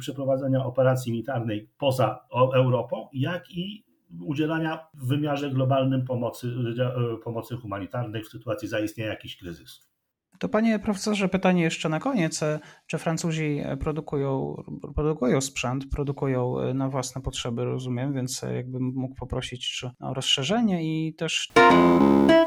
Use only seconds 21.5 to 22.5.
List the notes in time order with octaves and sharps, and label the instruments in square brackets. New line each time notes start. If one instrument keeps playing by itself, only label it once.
[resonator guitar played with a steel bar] C4 F4 A#4
[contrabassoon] F2 [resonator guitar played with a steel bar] E3 G#3
[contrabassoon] C#2
[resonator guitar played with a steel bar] E4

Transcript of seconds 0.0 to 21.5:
przeprowadzenia operacji militarnej poza Europą, jak i udzielania w wymiarze globalnym pomocy, y, pomocy humanitarnej w sytuacji zaistnienia jakichś kryzysów. To panie profesorze, pytanie jeszcze na koniec. Czy Francuzi produkują, produkują sprzęt, produkują na własne potrzeby, rozumiem, więc jakbym mógł prosić o rozszerzenie i też